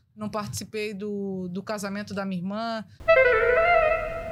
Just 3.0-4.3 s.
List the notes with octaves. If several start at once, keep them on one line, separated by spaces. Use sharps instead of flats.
E5
C5
B4
A4
A#4
B4
E5
F5
E5
D#5
E5